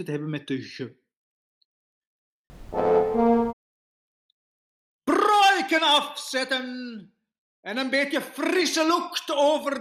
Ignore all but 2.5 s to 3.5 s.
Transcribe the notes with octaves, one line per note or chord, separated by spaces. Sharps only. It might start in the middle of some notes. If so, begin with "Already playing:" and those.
F2 G#2 B3 A4
A#3